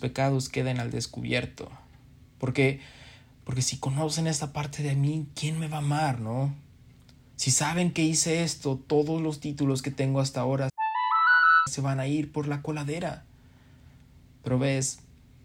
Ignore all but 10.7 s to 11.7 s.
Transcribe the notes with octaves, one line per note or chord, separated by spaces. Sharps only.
A5
B5
E6
F#6
E6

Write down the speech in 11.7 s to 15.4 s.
se van a ir por la coladera. Pero ves,